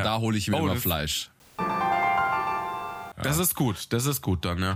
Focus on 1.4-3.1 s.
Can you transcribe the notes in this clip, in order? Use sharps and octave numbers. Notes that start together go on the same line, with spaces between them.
A1 G2 F3 A3 A5 D6
A5 D6
G5 C6
F5 A5
G5 C6
C6 F6
A5 D6
A5 D6